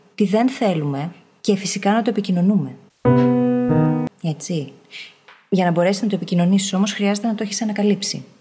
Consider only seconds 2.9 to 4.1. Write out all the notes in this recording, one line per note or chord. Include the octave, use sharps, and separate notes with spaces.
C3 B3
D#3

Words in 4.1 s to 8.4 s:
Έτσι. Για να μπορέσεις να το επικοινωνήσεις όμως, χρειάζεται να το έχεις ανακαλύψει.